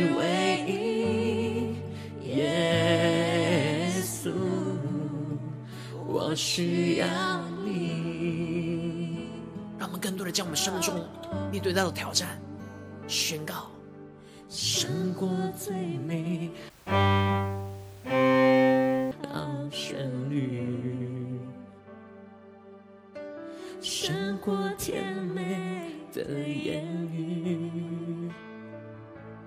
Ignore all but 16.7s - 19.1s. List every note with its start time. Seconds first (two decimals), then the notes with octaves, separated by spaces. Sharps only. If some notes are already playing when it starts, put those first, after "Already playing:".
16.86 G2 G3
18.05 C3 C4